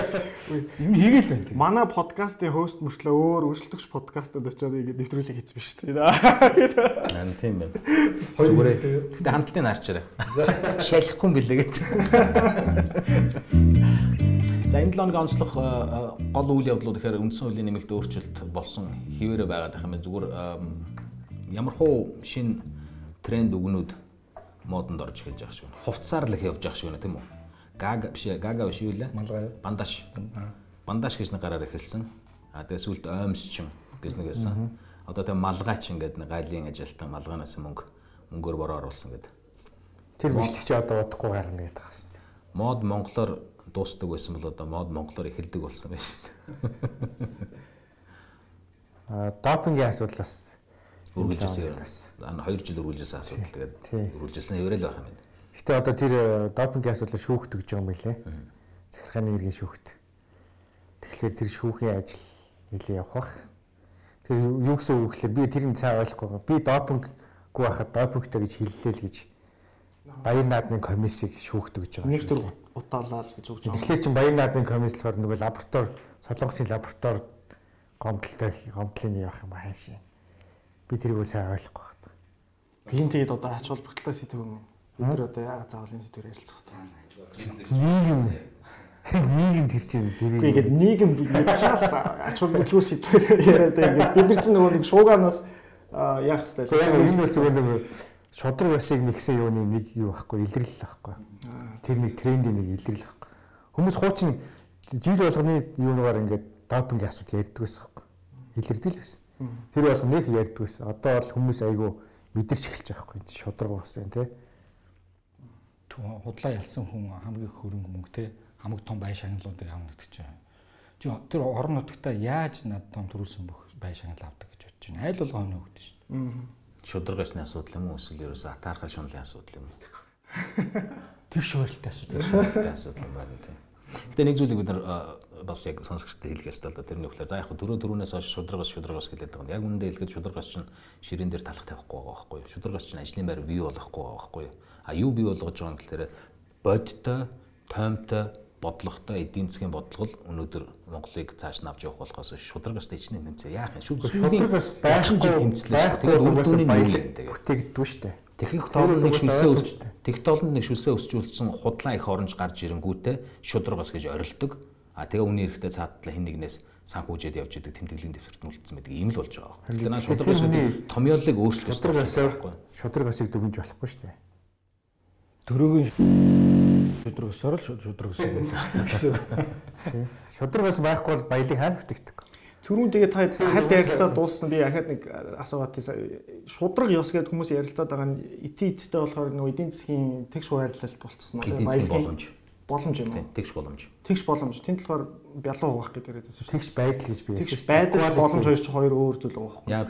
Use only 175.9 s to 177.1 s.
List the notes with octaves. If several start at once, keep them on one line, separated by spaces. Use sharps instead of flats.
F#1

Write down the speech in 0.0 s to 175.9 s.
Юм хийгээл байна. Манай подкастын хост мөртлөө өөр өрсөлдөгч подкастад очиод ингэ нэвтрүүлэг хийсэн биш үү? дээ. Аа тийм байна. Зүгээрээ. Гэтэ хамтдаа наарчаарай. Шалихгүй юм билээ гэж. За энэ 7 хоногийн онцлог гол үйл явдлууд гэхээр үндсэн хуулийн нэмэлт өөрчлөлт болсон хിവэрэ байгаад байх юм. Зүгээр ямар хуу шин тренд үгнүүд модонд орж эхэлж байгаа шүү. Хувцсаар л их явж байгаа шүү тийм үү? Гага биш гага биш юу лээ? Малгай юу? Бандаж. Бандаж гэж нэг гараар эхэлсэн. А тэгээ сүлд оймсчин гэж нэг байсан. Одоо тэгээ малгайч ингээд нэг гайлын ажилтан малгайнаас мөнгө мөнгөөр бороо оруулсан гэдэг. тэр бичлэгч одоо удахгүй гарна гэдэг шүү дээ. Мод монголоор дуустдаг байсан бол одоо мод монголоор эхэлдэг болсон байна шүү. Аа допингийн асуудал бас Үргэлжилсэн. бас. Ана 2 жил үргэлжилсэн асуудал тэгээд үргэлжилсэн хэврэл байх юм байна. Гэтэ одоо тэр э, допингийн асуудал шүүхт өгж байгаа юм билэ. Захиргааны иргэн шүүхт. Тэгэхээр тэр шүүхийн ажил нэлээ явах бах. Тэр юу гэсэн үг гэхээр би тэрийг цаа ойлгохгүй. Би допинггүй байхад допингтэй гэж хэллээ л гэж Баяр наадмын комиссийг шүүхт өгж байгаа. Нэг төр дээ. удаалаа л гэж өгч байгаа. Тэгэхээр чин Баяр наадмын комисс болохоор нөгөө лаборатори Солонгосын лаборатори гомдолтой гомдлын явах юм хаашаа. Би тэрийг сайн ойлгохгүй байна. Би энэ тэгээд одоо ач холбогдолтой сэдв юм. Бид нар одоо яагаад заавал энэ сэдвээр ярилцах вэ? нийгэм нийгэм тэр чинь тэр Үгүй ингээд нийгэм шал ач холбогдол сэдвээр яриад байгаа бид нар чинь нөгөө нэг шууганаас аа, яах яг энэ хэвээр. бол зүгээр нэг шодрог басыг нэгсэн юуны нэг юу байхгүй илэрлэл байхгүй. Тэр нэг трендийн нэг илэрлэл байхгүй. Хүмүүс хуучин жил болгоны юунаар ингээд допинг асуудал ярьдаг байсан байхгүй. Илэрдэг л байсан. Тэр болгоно нэг ярьдаг байсан. Одоо бол хүмүүс айгүй мэдэрч эхэлж байгаа байхгүй. Шодрог бас байна те. Түн худлаа ялсан хүн хамгийн хөрөнгө мөнгө те хамаг том бай шагналуудыг авна гэдэг чинь. Чи тэр орон нутгата яаж над том төрүүлсэн бүх бай шагнал авдаг гэж бодож байна. Айл болгоо хөнөө өгдөө шүү дээ. Шударгасны асуудал юм уу эсвэл ерөөсө атаархал шунлын асуудал юм уу? Тэгш хуваарлттай асуудал. Шударгасны асуудал юм байна тийм. Гэтэ нэг зүйлийг бид нар бас яг сонсогчтой хэлэх ёстой л да. Тэрний үгээр за яг дөрөв дөрөвнөөс хойш шударгас шударгас хэлээд байгаа. Яг үүндээ хэлэхэд шударгас чинь ширээн дээр талах тавихгүй байгаа байхгүй юу? Шударгас чинь ажлын байр бий болохгүй байгаа байхгүй юу? А юу бий болгож байгаа юм гэхээр бодтой, тоймтой, бодлоготой эдийн засгийн бодлого л өнөөдөр Монголыг цааш нь авч явах болохоос шударгас дэчний нэмцээ яах юм шүү. Шудрагас байхгүй байхгүй угаас баялаг бүтээгддэг шүү дээ. Техник угаасаа шүлсээ өсч тех тоолнд нэг шүлсээ өсчүүлсэн худлаа их оронж гарч ирэнгүүтээ шударгас гэж орилдог. А тэгээ үний эрэхтэй цаатлаа хин нэгнээс санхүүжээд явж идэг тэмдэглэлийн дэвтэрт нь үлдсэн байдаг ийм л болж байгаа. Тэгэхээр наа шударгас томьёолыг өөрчлөх Шудрагасаар шудрагасыг дүгнж болохгүй шүү дээ. Дөрөгийн